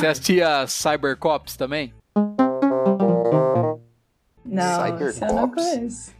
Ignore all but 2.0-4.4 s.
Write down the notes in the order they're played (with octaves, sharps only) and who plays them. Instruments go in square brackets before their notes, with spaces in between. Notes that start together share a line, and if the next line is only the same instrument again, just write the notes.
[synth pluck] G#3
[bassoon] C3 [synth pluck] C4
[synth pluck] C#4
[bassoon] C3
[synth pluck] G3
[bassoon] A#2 [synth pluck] G3
[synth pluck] F3
[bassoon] A#2
[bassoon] C3 [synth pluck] D#3
[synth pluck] A#2 [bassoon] F3
[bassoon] D#3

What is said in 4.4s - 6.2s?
Não, Cybercops? isso eu não conheço.